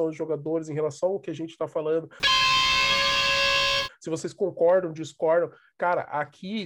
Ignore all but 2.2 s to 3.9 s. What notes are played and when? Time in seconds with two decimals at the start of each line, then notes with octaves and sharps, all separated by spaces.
2.24 C#5 C6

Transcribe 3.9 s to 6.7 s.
se vocês concordam, discordam. Cara, aqui,